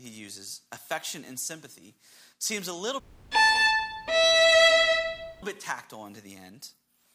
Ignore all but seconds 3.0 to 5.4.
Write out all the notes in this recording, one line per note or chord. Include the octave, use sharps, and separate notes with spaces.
A5
E5